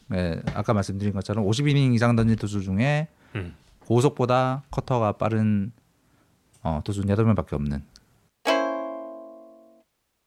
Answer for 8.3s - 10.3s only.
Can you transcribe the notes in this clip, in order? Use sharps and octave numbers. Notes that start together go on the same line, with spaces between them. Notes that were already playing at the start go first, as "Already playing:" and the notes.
A#3 C#4 E4 C5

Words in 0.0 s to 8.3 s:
예, 아까 말씀드린 것처럼 50이닝 이상 던진 투수 중에 음. 고 선수보다 커터가 빠른 어, 투수 8명밖에 없는.